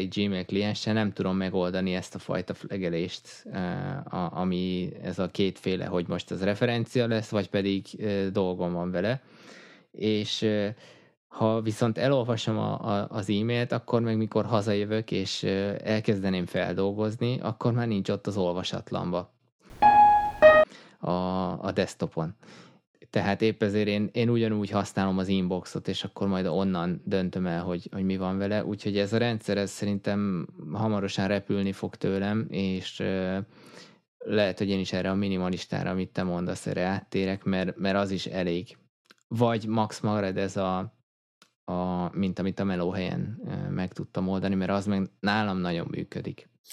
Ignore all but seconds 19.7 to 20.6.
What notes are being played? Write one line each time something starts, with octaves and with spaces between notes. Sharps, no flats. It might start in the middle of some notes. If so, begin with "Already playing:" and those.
G#5
D#5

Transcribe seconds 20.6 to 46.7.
a, a desktopon. Tehát épp ezért én, én ugyanúgy használom az inboxot, és akkor majd onnan döntöm el, hogy, hogy mi van vele. Úgyhogy ez a rendszer, ez szerintem hamarosan repülni fog tőlem, és lehet, hogy én is erre a minimalistára, amit te mondasz, erre áttérek, mert, mert az is elég. Vagy max marad ez a, a, mint amit a meló helyen meg tudtam oldani, mert az meg nálam nagyon működik.